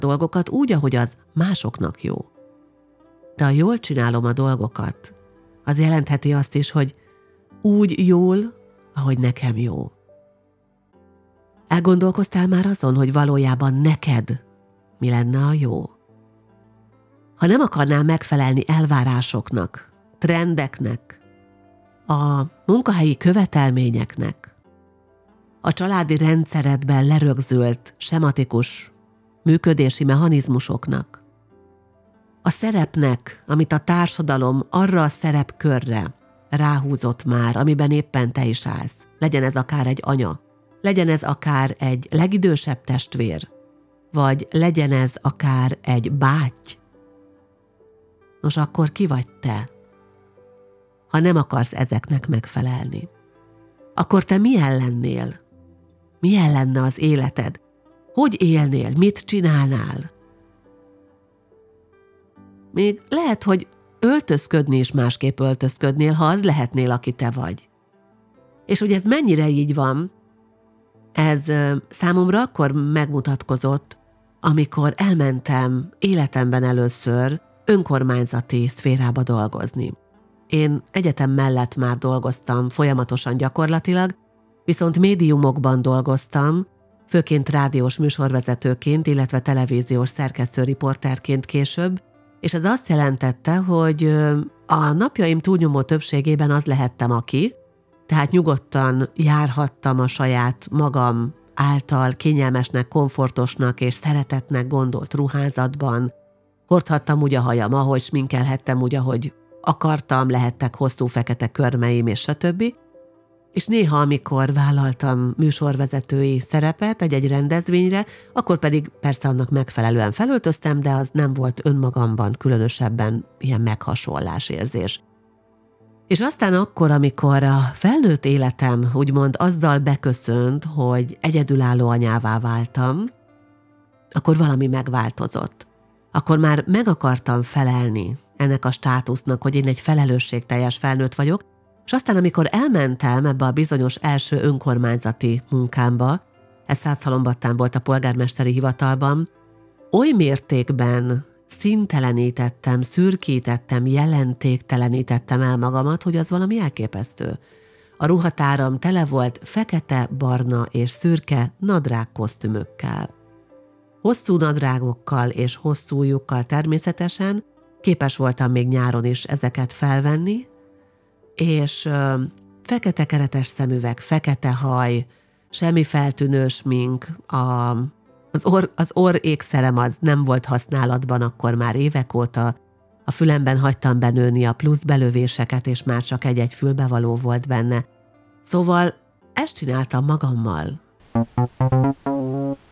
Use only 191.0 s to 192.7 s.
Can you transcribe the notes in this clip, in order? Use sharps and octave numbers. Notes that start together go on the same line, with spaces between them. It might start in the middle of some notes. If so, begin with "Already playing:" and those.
A#2
B2
C3
C3
C#3
C#3
C3
C#3